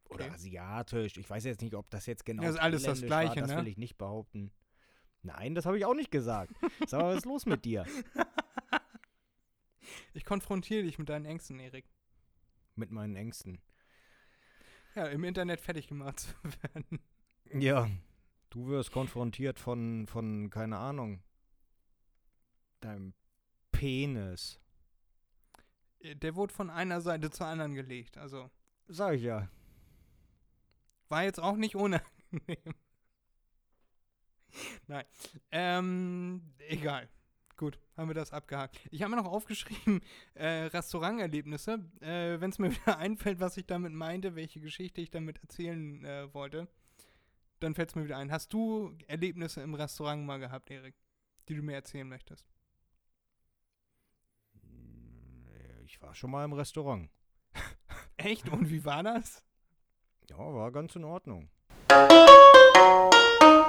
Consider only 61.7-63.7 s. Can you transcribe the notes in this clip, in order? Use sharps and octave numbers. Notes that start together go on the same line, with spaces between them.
C#3
E4
C#5
C5
F#3
A#4
D#4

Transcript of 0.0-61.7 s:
Oder Okay. asiatisch. Ich weiß jetzt nicht, ob das jetzt genau Ja, ist alles das Gleiche, war. Das ne? will ich nicht behaupten. Nein, das habe ich auch nicht gesagt. Sag mal, was ist los mit dir? Ich konfrontiere dich mit deinen Ängsten, Erik. Mit meinen Ängsten. Ja, im Internet fertig gemacht zu werden. Ja, du wirst konfrontiert von, von, keine Ahnung, deinem Penis. Der wurde von einer Seite zur anderen gelegt. Also Sag ich ja. War jetzt auch nicht unangenehm. Nein. Ähm, egal. Gut, haben wir das abgehakt. Ich habe mir noch aufgeschrieben, äh, Restauranterlebnisse. Äh, Wenn es mir wieder einfällt, was ich damit meinte, welche Geschichte ich damit erzählen äh, wollte, dann fällt es mir wieder ein. Hast du Erlebnisse im Restaurant mal gehabt, Erik, die du mir erzählen möchtest? Ich war schon mal im Restaurant. Echt? Und wie war das? Ja, war ganz in Ordnung.